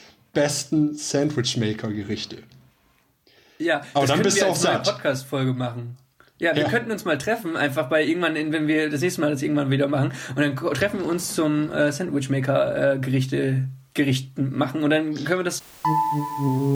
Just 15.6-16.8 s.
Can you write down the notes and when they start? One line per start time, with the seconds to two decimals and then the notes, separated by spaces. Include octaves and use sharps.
15.84 D#3 A5 B5
16.11 D3
16.37 C#3
16.47 C3
16.59 C#3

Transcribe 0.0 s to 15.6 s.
besten Sandwichmaker-Gerichte. Ja, Aber dann bist wir du auch satt. Podcast-Folge machen. Ja, wir Ja. könnten uns mal treffen, einfach bei irgendwann, in- wenn wir das nächste Mal das irgendwann wieder machen. Und dann treffen wir uns zum äh, Sandwichmaker-Gerichte Gerichten machen und dann können wir das